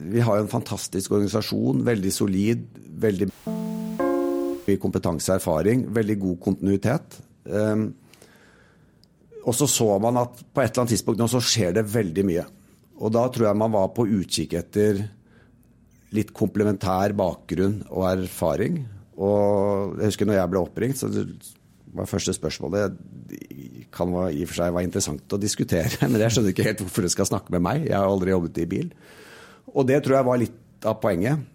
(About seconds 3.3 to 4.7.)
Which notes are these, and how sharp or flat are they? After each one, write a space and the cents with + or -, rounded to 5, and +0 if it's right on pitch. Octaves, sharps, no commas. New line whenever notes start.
F3 +0 A3 +0
C#4 +25 F4 +0 C5 +35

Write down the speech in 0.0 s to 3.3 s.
vi har en fantastisk organisasjon, veldig solid, veldig